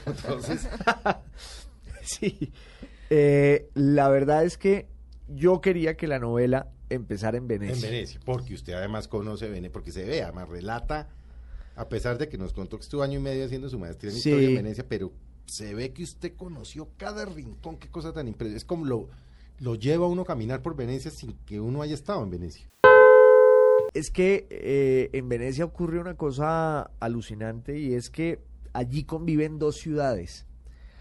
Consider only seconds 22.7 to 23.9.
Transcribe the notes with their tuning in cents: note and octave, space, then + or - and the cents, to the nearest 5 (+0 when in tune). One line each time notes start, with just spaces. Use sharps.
A4 -30 C5 -40